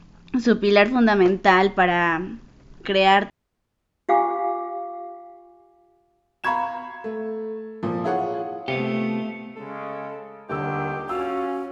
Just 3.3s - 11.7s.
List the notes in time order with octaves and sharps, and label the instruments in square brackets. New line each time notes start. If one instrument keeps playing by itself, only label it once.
[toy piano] F4 G4 F5 G#5 D6
[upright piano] F5 A#5 B5 C#6 G#6 E7
A3
A#2 F3
E4 F4 G#4 C#5 F#5
[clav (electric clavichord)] C3 [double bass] A3 [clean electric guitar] B3 F4 G4 [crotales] C#7 F7
[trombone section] C#3 G#3 [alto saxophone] A4
[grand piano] D#1 D3 E6 [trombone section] C#2 D#3 [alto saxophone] G4
[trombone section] C#4 [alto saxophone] F4 [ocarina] F#4 [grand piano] F5 E6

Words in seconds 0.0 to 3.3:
su pilar fundamental para crear